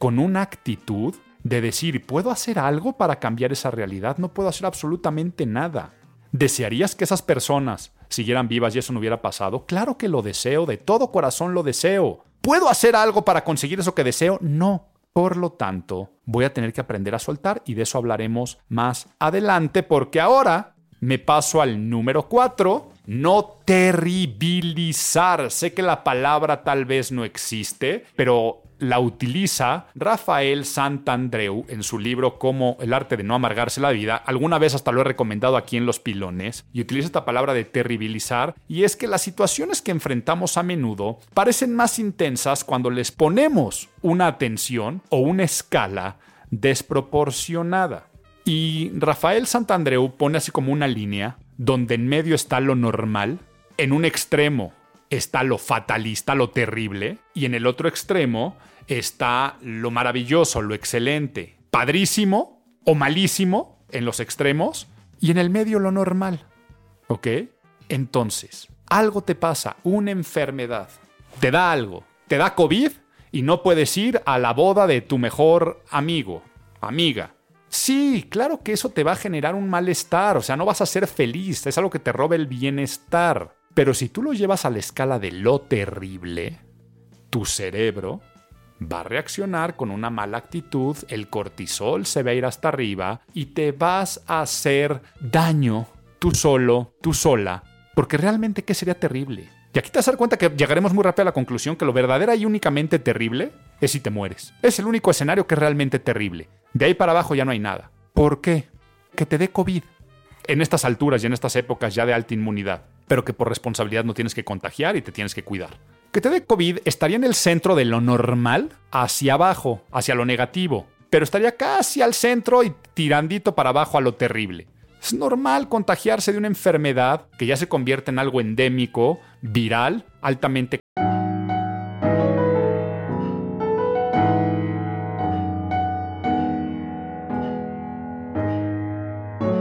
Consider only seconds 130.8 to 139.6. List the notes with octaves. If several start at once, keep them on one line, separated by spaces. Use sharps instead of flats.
G#2 F#3 F#5
F#5
G#2 E3 G#3 D#5
C#5
B4
A4
E2 C#3 F#3
A4
B4
F#5
G#2 E3 G#3 F#5
F#2 D#3 G#3 F#5
F#5
E2 D#3 G#3 F#5
E2 B2 G#3
G#2 D#3 G#3 D#5
A2 F#3 C#5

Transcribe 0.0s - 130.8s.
con una actitud de decir, ¿puedo hacer algo para cambiar esa realidad? No puedo hacer absolutamente nada. ¿Desearías que esas personas siguieran vivas y eso no hubiera pasado? Claro que lo deseo, de todo corazón lo deseo. ¿Puedo hacer algo para conseguir eso que deseo? No. Por lo tanto, voy a tener que aprender a soltar y de eso hablaremos más adelante porque ahora me paso al número 4. No terribilizar. Sé que la palabra tal vez no existe, pero la utiliza Rafael Santandreu en su libro Como el arte de no amargarse la vida. Alguna vez hasta lo he recomendado aquí en Los Pilones. Y utiliza esta palabra de terribilizar. Y es que las situaciones que enfrentamos a menudo parecen más intensas cuando les ponemos una atención o una escala desproporcionada. Y Rafael Santandreu pone así como una línea donde en medio está lo normal, en un extremo está lo fatalista, lo terrible, y en el otro extremo está lo maravilloso, lo excelente, padrísimo o malísimo en los extremos, y en el medio lo normal. ¿Ok? Entonces, algo te pasa, una enfermedad, te da algo, te da COVID y no puedes ir a la boda de tu mejor amigo, amiga Sí, claro que eso te va a generar un malestar, o sea, no vas a ser feliz, es algo que te roba el bienestar. Pero si tú lo llevas a la escala de lo terrible, tu cerebro va a reaccionar con una mala actitud, el cortisol se va a ir hasta arriba y te vas a hacer daño tú solo, tú sola, porque realmente ¿qué sería terrible? Y aquí te vas a dar cuenta que llegaremos muy rápido a la conclusión que lo verdadero y únicamente terrible es si te mueres. Es el único escenario que es realmente terrible. De ahí para abajo ya no hay nada. ¿Por qué? Que te dé COVID. En estas alturas y en estas épocas ya de alta inmunidad, pero que por responsabilidad no tienes que contagiar y te tienes que cuidar. Que te dé COVID estaría en el centro de lo normal hacia abajo, hacia lo negativo, pero estaría casi al centro y tirandito para abajo a lo terrible. Es normal contagiarse de una enfermedad que ya se convierte en algo endémico, viral, altamente